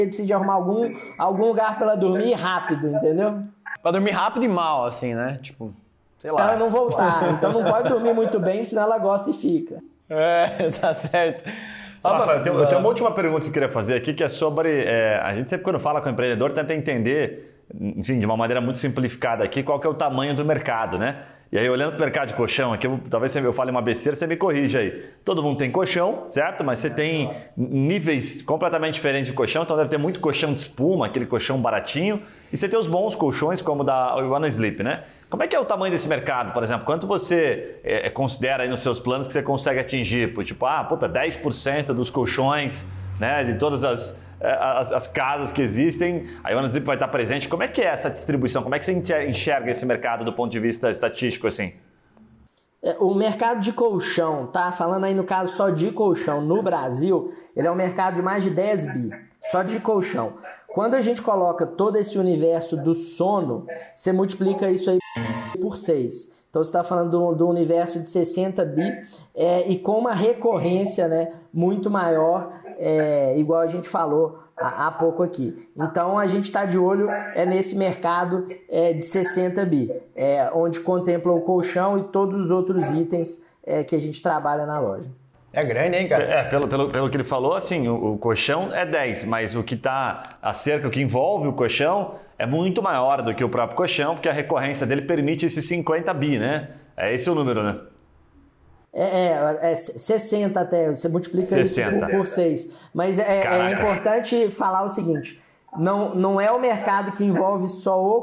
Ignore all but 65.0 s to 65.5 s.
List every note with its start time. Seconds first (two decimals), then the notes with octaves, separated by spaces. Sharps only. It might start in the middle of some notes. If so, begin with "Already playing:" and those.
Already playing: A5 A#5 C6
65.13 A#2 D#5
65.24 A2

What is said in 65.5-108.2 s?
por 6. Então você está falando do, do, universo de 60 bi é, e com uma recorrência né, muito maior, é, igual a gente falou há pouco aqui. Então a gente está de olho é nesse mercado é, de 60 bi, é, onde contempla o colchão e todos os outros itens é, que a gente trabalha na loja. É grande, hein, cara? É, pelo, pelo, pelo que ele falou, assim, o, o colchão é 10, mas o que está a cerca, o que envolve o colchão é muito maior do que o próprio colchão, porque a recorrência dele permite esses 50 bi, né? É esse o número, né? É, é, é 60 até, você multiplica 60. isso por, por 6. Mas é, é, importante falar o seguinte: não, não é o mercado que envolve só o